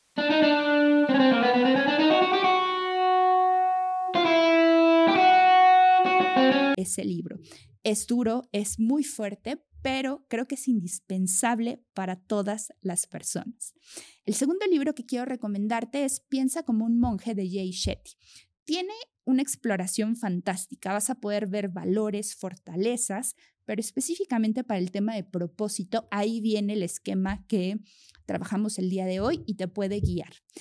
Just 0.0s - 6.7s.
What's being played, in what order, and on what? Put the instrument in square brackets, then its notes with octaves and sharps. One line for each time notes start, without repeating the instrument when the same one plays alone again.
[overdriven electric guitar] D4
D#4
D4
C4
C#4
C4
A#3
B3
B3
C4
C#4
D4
D#4
F#4
F#4
G4
F#4
F4
E4
G4
F#4
F#4
F#4
C4
C#4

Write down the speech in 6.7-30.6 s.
ese libro. Es duro, es muy fuerte, pero creo que es indispensable para todas las personas. El segundo libro que quiero recomendarte es Piensa como un monje de Jay Shetty. Tiene una exploración fantástica, vas a poder ver valores, fortalezas, pero específicamente para el tema de propósito, ahí viene el esquema que trabajamos el día de hoy y te puede guiar.